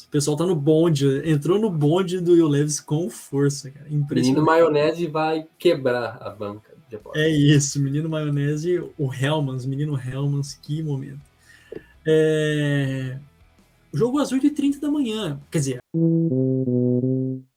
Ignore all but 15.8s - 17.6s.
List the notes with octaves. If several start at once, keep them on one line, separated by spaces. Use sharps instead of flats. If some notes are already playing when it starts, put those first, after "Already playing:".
E3
C3
B2
C3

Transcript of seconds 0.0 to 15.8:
O pessoal tá no bonde, entrou no bonde do Will Levis com força, cara. Menino Maionese vai quebrar a banca de aposta. É isso, menino Maionese, o Helmans, menino Helmans, que momento. É... Jogo às 8h30 da manhã. Quer dizer,